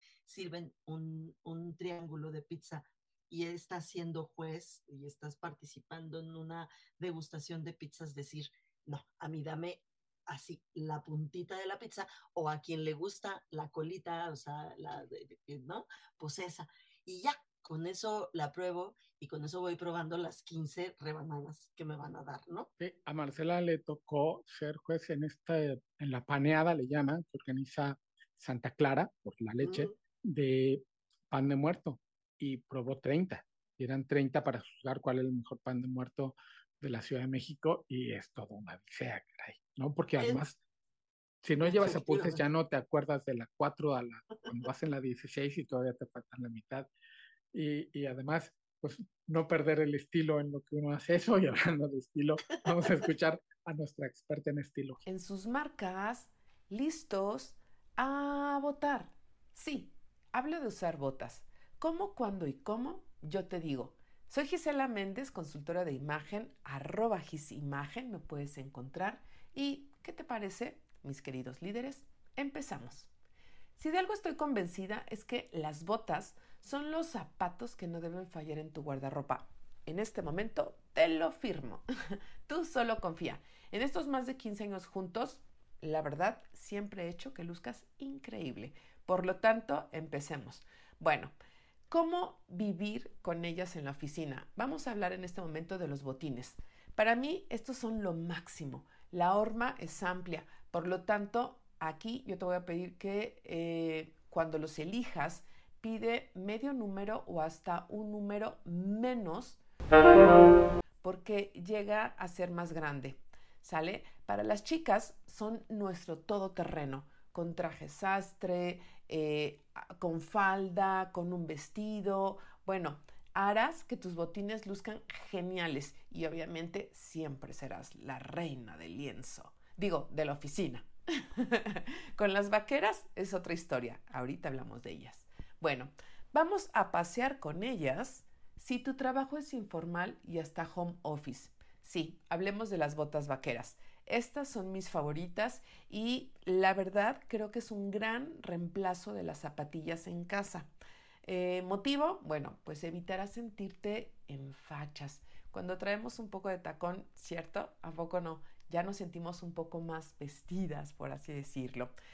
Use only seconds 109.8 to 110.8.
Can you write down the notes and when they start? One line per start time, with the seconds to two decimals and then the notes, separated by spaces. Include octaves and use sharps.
109.92 D#3
110.03 F4
110.15 G3
110.26 F3